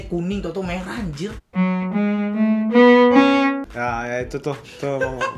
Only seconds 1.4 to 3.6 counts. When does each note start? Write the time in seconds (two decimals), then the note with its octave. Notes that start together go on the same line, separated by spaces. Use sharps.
1.55 F#3
1.94 G#3
2.34 A3
2.72 B3
3.13 C#4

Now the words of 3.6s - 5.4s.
ya, ya itu tuh tuh